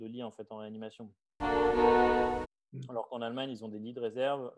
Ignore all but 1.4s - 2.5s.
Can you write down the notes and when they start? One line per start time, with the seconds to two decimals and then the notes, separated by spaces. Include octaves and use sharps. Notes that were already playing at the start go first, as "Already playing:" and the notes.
Already playing: A#3 D4 F#4 A4
1.74 B3 D#4 F#4 A4 A#4